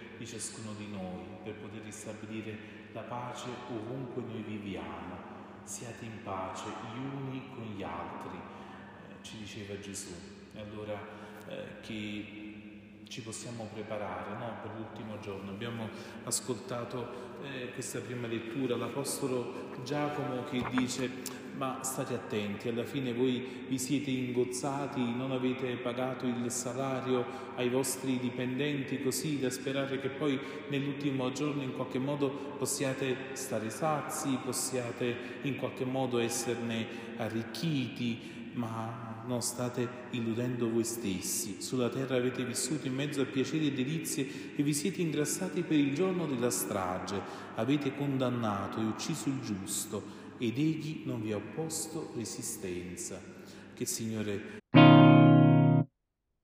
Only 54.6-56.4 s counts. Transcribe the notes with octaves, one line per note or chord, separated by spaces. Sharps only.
B2 D#3 C#4 D#4 F4